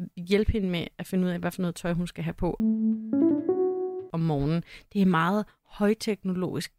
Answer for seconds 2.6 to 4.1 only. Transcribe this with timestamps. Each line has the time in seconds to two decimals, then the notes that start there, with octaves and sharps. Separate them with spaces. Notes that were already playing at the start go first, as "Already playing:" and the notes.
Already playing: A3
3.13 C#4
3.22 E4
3.31 D4
3.49 F#4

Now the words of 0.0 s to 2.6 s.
hjælpe hende med at finde ud af, hvad for noget tøj hun skal have på